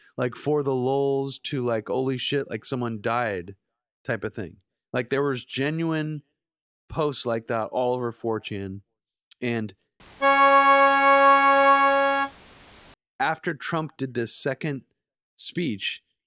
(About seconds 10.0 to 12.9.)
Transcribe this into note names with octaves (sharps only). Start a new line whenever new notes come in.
C#4 C#5 C#6